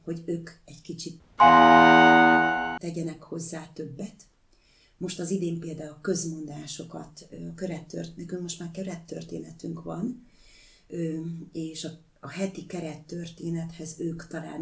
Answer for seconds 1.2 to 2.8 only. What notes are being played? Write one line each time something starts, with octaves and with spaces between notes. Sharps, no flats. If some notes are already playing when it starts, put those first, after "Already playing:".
E2 F5 F#5 G#5 A#5 C6